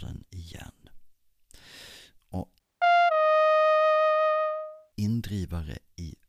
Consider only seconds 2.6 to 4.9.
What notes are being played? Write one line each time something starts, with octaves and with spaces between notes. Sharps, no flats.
F5
D#5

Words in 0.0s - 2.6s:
den igen. Och